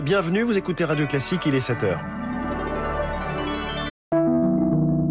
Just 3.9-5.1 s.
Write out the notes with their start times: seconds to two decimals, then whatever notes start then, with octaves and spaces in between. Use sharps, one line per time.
4.12 D#3 E4 E5
4.27 B3
4.43 F#3
4.58 D#4
4.73 D#3
4.88 B3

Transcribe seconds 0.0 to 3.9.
Bienvenue, vous écoutez Radio Classique, il est 7h.